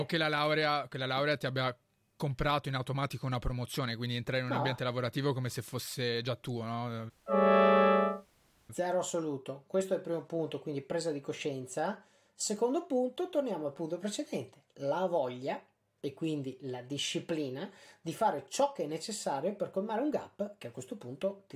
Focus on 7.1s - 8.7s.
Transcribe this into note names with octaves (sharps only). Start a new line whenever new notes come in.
G3 A3 G#4 C#5 D5 E5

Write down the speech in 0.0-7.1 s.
o che, la laurea, che la laurea ti abbia comprato in automatico una promozione, quindi entrare in un no. ambiente lavorativo come se fosse già tuo, no?